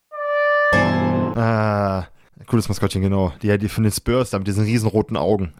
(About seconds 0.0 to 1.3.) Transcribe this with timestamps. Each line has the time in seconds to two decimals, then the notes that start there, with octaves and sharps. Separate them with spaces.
0.13 D5
0.73 G2 B2 E3 A4 C5 G#5